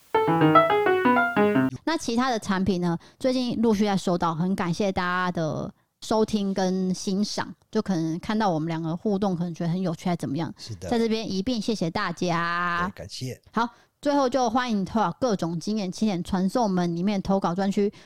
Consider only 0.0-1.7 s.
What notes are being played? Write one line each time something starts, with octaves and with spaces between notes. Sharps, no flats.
A4
E3
D#3
E5
G#4
F#4
B3
F5
G#3
C3